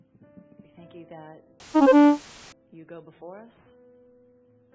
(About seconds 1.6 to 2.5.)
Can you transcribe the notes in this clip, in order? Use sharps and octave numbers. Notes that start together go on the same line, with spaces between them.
D#4
C#4
C5
D4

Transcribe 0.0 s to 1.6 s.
We thank you that